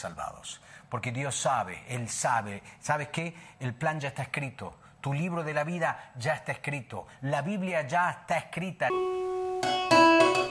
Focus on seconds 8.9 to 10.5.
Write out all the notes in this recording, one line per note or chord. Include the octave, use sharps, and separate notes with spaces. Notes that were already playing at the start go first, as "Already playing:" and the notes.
Already playing: F#4
F#4
E4
F#4
F#4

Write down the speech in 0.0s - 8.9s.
salvados. Porque Dios sabe, Él sabe, ¿sabes qué? El plan ya está escrito tu libro de la vida ya está escrito. La Biblia ya está escrita.